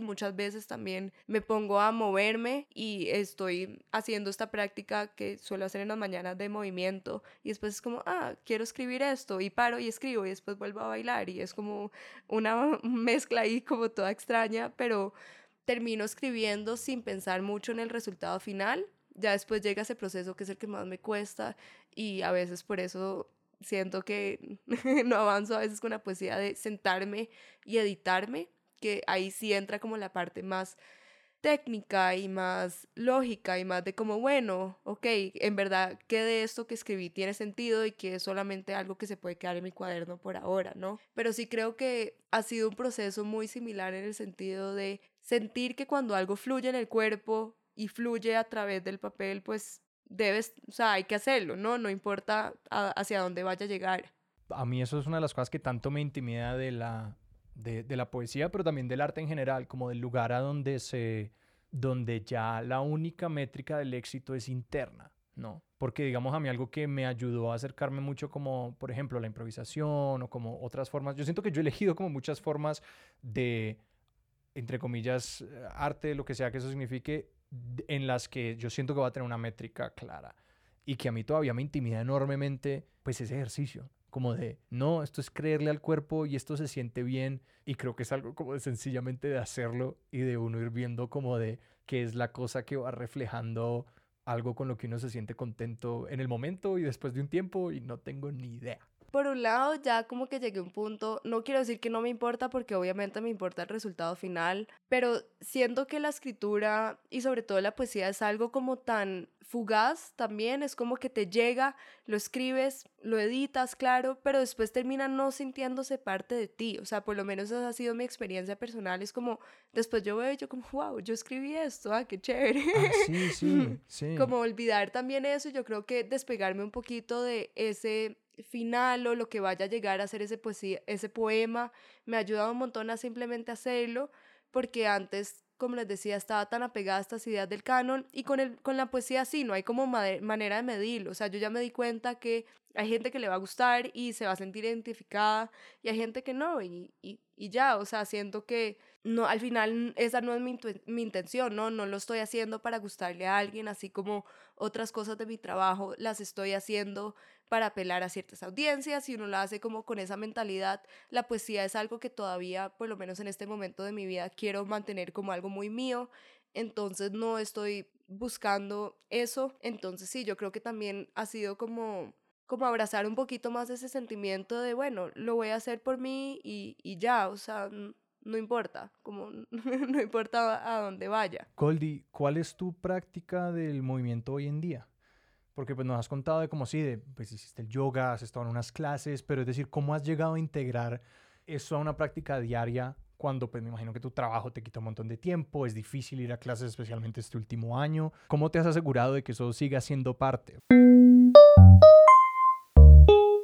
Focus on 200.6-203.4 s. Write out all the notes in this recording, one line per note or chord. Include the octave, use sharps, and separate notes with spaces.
B3
D5
F#2
D#5
C6
D2
G#4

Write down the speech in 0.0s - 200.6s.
y muchas veces también me pongo a moverme y estoy haciendo esta práctica que suelo hacer en las mañanas de movimiento y después es como, ah, quiero escribir esto y paro y escribo y después vuelvo a bailar y es como una mezcla ahí como toda extraña, pero termino escribiendo sin pensar mucho en el resultado final ya después llega ese proceso que es el que más me cuesta y a veces por eso siento que no avanzo a veces con la poesía de sentarme y editarme, que ahí sí entra como la parte más técnica y más lógica y más de como, bueno, ok, en verdad que de esto que escribí tiene sentido y que es solamente algo que se puede quedar en mi cuaderno por ahora, ¿no? Pero sí creo que ha sido un proceso muy similar en el sentido de sentir que cuando algo fluye en el cuerpo y fluye a través del papel, pues debes, o sea, hay que hacerlo, ¿no? No importa hacia dónde vaya a llegar. A mí eso es una de las cosas que tanto me intimida de la, de, de la poesía, pero también del arte en general, como del lugar a donde se, donde ya la única métrica del éxito es interna, ¿no? Porque digamos a mí algo que me ayudó a acercarme mucho como, por ejemplo, la improvisación o como otras formas, yo siento que yo he elegido como muchas formas de, entre comillas, arte, lo que sea que eso signifique, en las que yo siento que va a tener una métrica clara y que a mí todavía me intimida enormemente, pues ese ejercicio, como de, no, esto es creerle al cuerpo y esto se siente bien y creo que es algo como de sencillamente de hacerlo y de uno ir viendo como de qué es la cosa que va reflejando algo con lo que uno se siente contento en el momento y después de un tiempo y no tengo ni idea por un lado, ya como que llegué a un punto, no quiero decir que no me importa porque obviamente me importa el resultado final, pero siento que la escritura y sobre todo la poesía es algo como tan fugaz también, es como que te llega, lo escribes, lo editas, claro, pero después termina no sintiéndose parte de ti, o sea, por lo menos esa ha sido mi experiencia personal, es como, después yo veo y yo como, wow, yo escribí esto, ah, qué chévere. Ah, sí, sí, sí. como olvidar también eso, yo creo que despegarme un poquito de ese final o lo que vaya a llegar a ser ese, poesía, ese poema, me ha ayudado un montón a simplemente hacerlo, porque antes, como les decía, estaba tan apegada a estas ideas del canon y con, el, con la poesía sí, no hay como manera de medirlo, o sea, yo ya me di cuenta que hay gente que le va a gustar y se va a sentir identificada y hay gente que no y, y, y ya, o sea, siento que no, al final esa no es mi, mi, intención, ¿no? No lo estoy haciendo para gustarle a alguien, así como otras cosas de mi trabajo las estoy haciendo para apelar a ciertas audiencias y uno lo hace como con esa mentalidad. La poesía es algo que todavía, por lo menos en este momento de mi vida, quiero mantener como algo muy mío, entonces no estoy buscando eso, entonces sí, yo creo que también ha sido como como abrazar un poquito más ese sentimiento de, bueno, lo voy a hacer por mí y, y ya, o sea, no importa, como no importa a dónde vaya. Goldie, ¿cuál es tu práctica del movimiento hoy en día? Porque pues nos has contado de cómo sí, de, pues hiciste el yoga, has estado en unas clases, pero es decir, ¿cómo has llegado a integrar eso a una práctica diaria cuando pues me imagino que tu trabajo te quita un montón de tiempo, es difícil ir a clases especialmente este último año. ¿Cómo te has asegurado de que eso siga siendo parte?